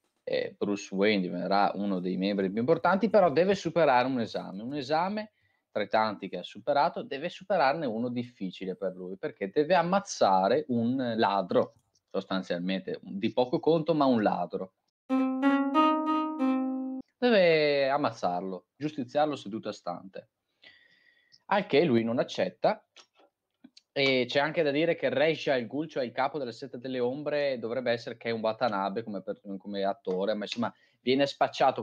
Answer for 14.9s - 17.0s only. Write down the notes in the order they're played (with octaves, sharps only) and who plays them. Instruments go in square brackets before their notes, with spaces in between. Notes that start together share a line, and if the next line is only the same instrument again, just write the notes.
[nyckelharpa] C4
C#4
D#4
D#4
C4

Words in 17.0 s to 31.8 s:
Deve ammazzarlo, giustiziarlo seduto a stante. Al che lui non accetta e c'è anche da dire che Reisha il Gul, cioè il capo delle Sette delle Ombre, dovrebbe essere che è un Watanabe come, per, come, attore, ma insomma viene spacciato